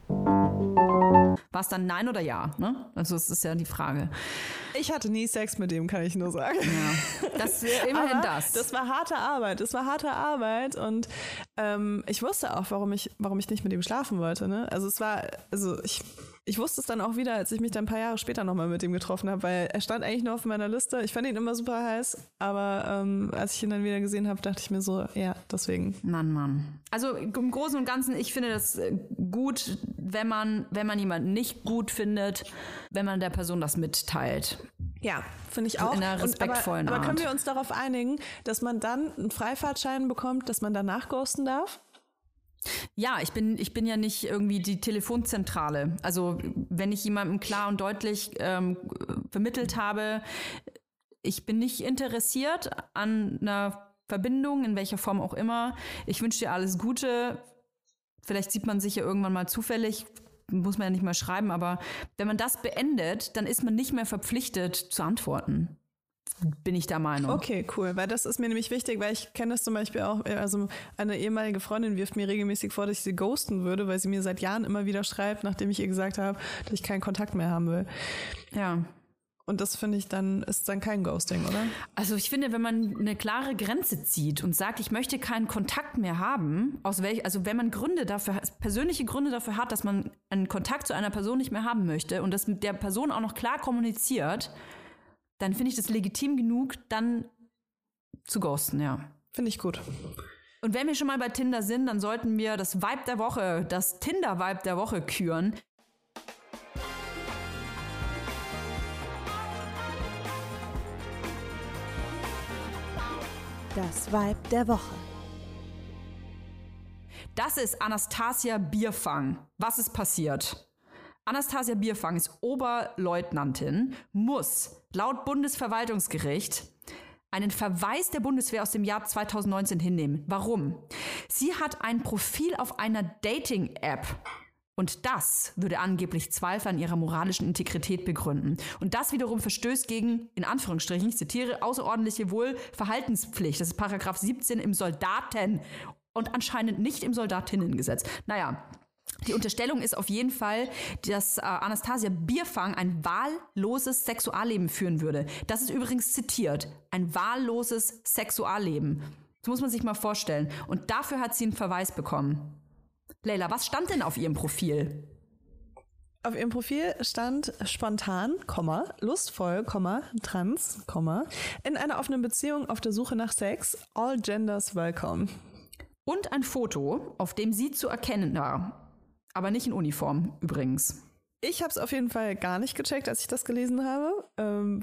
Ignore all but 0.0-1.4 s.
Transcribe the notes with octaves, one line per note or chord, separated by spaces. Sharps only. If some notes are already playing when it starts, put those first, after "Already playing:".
G1
G2
G1
G3
F#3 A5
C6
F#3
A#5
F#2 A5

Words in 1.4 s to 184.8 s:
war es dann Nein oder Ja, ne? Also es ist ja die Frage. Ich hatte nie Sex mit dem, kann ich nur sagen. Ja, das immerhin Aber das. Das war harte Arbeit. Das war harte Arbeit und ähm, ich wusste auch, warum ich, warum ich nicht mit ihm schlafen wollte. Ne? Also es war, also ich, ich wusste es dann auch wieder, als ich mich dann ein paar Jahre später nochmal mit ihm getroffen habe, weil er stand eigentlich nur auf meiner Liste. Ich fand ihn immer super heiß, aber ähm, als ich ihn dann wieder gesehen habe, dachte ich mir so, ja, deswegen. Mann, Mann. Also im Großen und Ganzen, ich finde das äh, gut, wenn man, wenn man jemanden nicht gut findet, wenn man der Person das mitteilt. Ja, finde ich auch. in einer Und respektvollen aber, aber können Art. wir uns darauf einigen, dass man dann einen Freifahrtschein bekommt, dass man danach ghosten darf? Ja, ich bin, ich bin ja nicht irgendwie die Telefonzentrale. Also wenn ich jemandem klar und deutlich ähm, vermittelt habe, ich bin nicht interessiert an einer Verbindung, in welcher Form auch immer. Ich wünsche dir alles Gute. Vielleicht sieht man sich ja irgendwann mal zufällig, muss man ja nicht mal schreiben, aber wenn man das beendet, dann ist man nicht mehr verpflichtet zu antworten. Bin ich der Meinung. Okay, cool, weil das ist mir nämlich wichtig, weil ich kenne das zum Beispiel auch, also eine ehemalige Freundin wirft mir regelmäßig vor, dass ich sie ghosten würde, weil sie mir seit Jahren immer wieder schreibt, nachdem ich ihr gesagt habe, dass ich keinen Kontakt mehr haben will. Ja. Und das finde ich dann, ist dann kein Ghosting, oder? Also ich finde, wenn man eine klare Grenze zieht und sagt, ich möchte keinen Kontakt mehr haben, aus welch, also wenn man Gründe dafür, persönliche Gründe dafür hat, dass man einen Kontakt zu einer Person nicht mehr haben möchte und das mit der Person auch noch klar kommuniziert, dann finde ich das legitim genug, dann zu ghosten, ja. Finde ich gut. Und wenn wir schon mal bei Tinder sind, dann sollten wir das Vibe der Woche, das Tinder-Vibe der Woche küren. Das Vibe der Woche. Das ist Anastasia Bierfang. Was ist passiert? Anastasia Bierfang ist Oberleutnantin, muss laut Bundesverwaltungsgericht einen Verweis der Bundeswehr aus dem Jahr 2019 hinnehmen. Warum? Sie hat ein Profil auf einer Dating-App. Und das würde angeblich Zweifel an ihrer moralischen Integrität begründen. Und das wiederum verstößt gegen, in Anführungsstrichen, ich zitiere, außerordentliche Wohlverhaltenspflicht. Das ist Paragraph 17 im Soldaten- und anscheinend nicht im Soldatinnengesetz. Naja, die Unterstellung ist auf jeden Fall, dass äh, Anastasia Bierfang ein wahlloses Sexualleben führen würde. Das ist übrigens zitiert. Ein wahlloses Sexualleben. Das muss man sich mal vorstellen. Und dafür hat sie einen Verweis bekommen. Leila, was stand denn auf ihrem Profil? Auf ihrem Profil stand spontan, Komma, lustvoll, Komma, trans, Komma, in einer offenen Beziehung auf der Suche nach Sex, all genders welcome. Und ein Foto, auf dem sie zu erkennen war. Aber nicht in Uniform, übrigens. Ich habe es auf jeden Fall gar nicht gecheckt, als ich das gelesen habe, ähm,